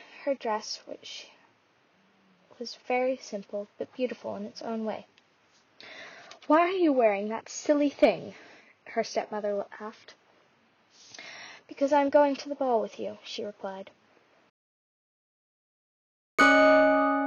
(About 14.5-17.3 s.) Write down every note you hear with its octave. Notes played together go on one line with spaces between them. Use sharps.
C#4 D5 D#5 F#6 C#7